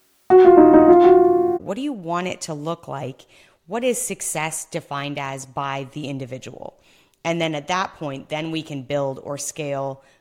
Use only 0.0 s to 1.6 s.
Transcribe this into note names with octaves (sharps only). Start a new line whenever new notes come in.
F#4
F4
D#4
D#4
F4
F#4